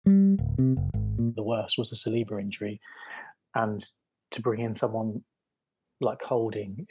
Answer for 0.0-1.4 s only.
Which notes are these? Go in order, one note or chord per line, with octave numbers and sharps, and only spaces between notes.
G3
D1
C3
F#1
G#1
A#2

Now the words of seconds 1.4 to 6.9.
the worst was the Saliba injury. And to bring in someone like Holding,